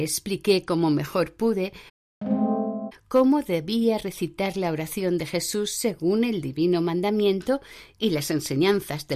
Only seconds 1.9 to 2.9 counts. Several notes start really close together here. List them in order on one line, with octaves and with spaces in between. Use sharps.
G#3 C4 A3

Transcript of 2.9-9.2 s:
cómo debía recitar la oración de Jesús según el divino mandamiento y las enseñanzas de